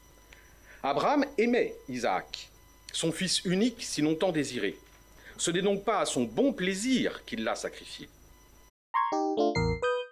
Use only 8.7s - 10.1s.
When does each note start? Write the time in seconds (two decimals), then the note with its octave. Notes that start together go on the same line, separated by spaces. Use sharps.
8.94 A#5 C6 C#6 G#6
9.12 D#4 G4
9.37 A3 D4 F4
9.55 A1 E2 A#4 C7
9.82 B4 D#6 G6